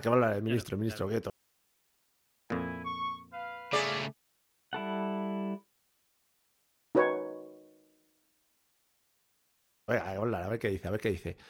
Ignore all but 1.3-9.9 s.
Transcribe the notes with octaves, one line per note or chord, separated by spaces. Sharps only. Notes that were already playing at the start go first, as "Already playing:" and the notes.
F2 A#2 E4 G#5
C#6
B4 F5
C#3 A3 G#4 C#5 D5 E5 F5
G3 E4 A4 F#5
D#4 F#4 B4 C#5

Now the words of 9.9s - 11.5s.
a hablar, a ver qué dice, a ver qué dice.